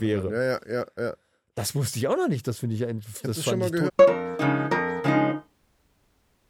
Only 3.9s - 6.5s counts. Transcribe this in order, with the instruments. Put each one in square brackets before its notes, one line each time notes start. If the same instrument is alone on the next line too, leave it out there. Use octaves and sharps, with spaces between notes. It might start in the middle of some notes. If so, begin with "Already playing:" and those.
[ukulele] C#5
[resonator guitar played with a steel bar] F2 [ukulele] A#4
[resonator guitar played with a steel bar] C#3 F3 G#3 D#4
[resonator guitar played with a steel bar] F2 [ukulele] A#4
[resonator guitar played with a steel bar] C#3 F3 G#3 D#4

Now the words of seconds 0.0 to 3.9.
wäre. Ja, ja, ja, ja. Das wusste ich auch noch nicht. Das finde ich, ein- das, das schon mal ich gehört.